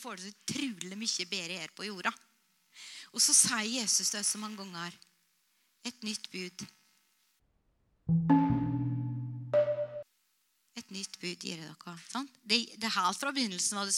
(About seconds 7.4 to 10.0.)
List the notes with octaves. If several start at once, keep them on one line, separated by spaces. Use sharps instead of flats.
E3
C#4
B2 A#3 D4
D5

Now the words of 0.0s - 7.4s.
får det så utrolig mye bedre her på jorda. Og så sier Jesus det så mange ganger et nytt bud.